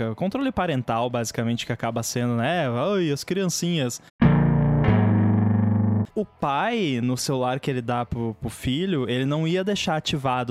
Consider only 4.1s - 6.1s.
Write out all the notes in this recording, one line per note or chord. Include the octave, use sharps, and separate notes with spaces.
A#1 D3 F3 A#3
G#2 F#3 A#3